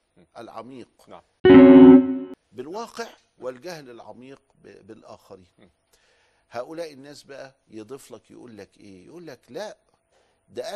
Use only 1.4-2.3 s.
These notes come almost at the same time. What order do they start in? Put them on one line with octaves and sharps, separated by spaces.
F#4 C#4 C4 C#5